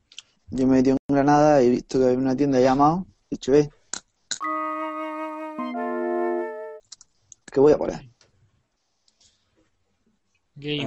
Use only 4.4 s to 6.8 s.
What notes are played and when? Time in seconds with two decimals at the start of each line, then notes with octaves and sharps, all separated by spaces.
4.41 D#4 A#5 C#6 D#6 B6
5.58 B3 C6
5.74 F4 A4 D#5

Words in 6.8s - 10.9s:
que voy a por ahí. Game.